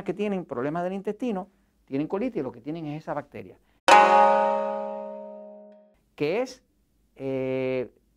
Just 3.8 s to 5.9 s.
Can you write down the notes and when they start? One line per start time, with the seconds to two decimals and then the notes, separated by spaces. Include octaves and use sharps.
3.88 F#3 G#3